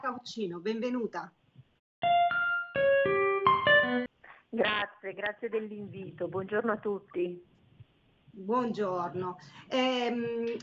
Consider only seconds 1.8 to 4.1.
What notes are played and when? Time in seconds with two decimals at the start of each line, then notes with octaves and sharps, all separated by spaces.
2.03 F5
2.31 F6
2.76 C#5
3.06 G4
3.47 C6
3.67 D5
3.83 B3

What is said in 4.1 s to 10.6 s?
Grazie, grazie dell'invito, buongiorno a tutti. Buongiorno, eh,